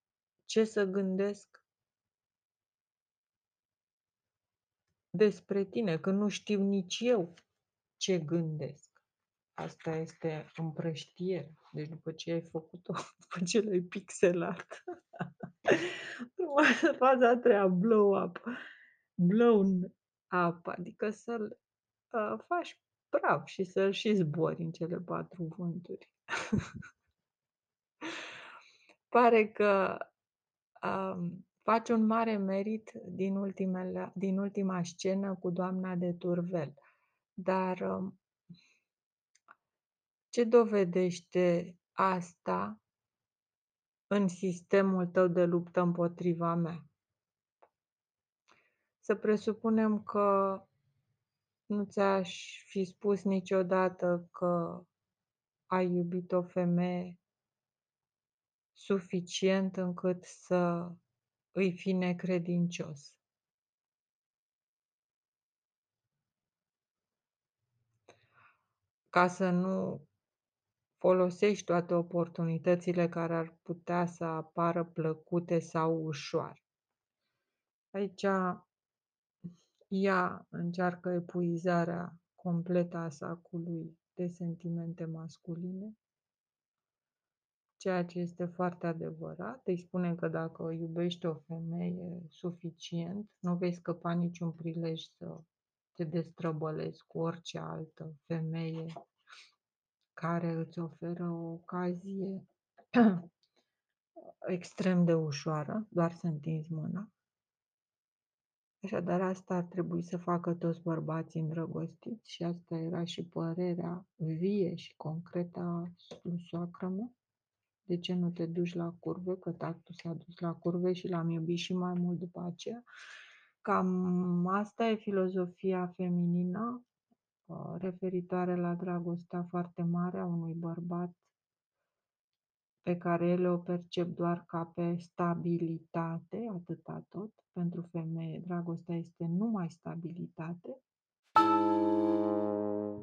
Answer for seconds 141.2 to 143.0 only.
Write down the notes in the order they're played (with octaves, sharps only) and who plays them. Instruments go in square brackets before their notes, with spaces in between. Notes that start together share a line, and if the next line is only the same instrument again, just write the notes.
[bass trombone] G#2 [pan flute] E4 [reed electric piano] A5 E6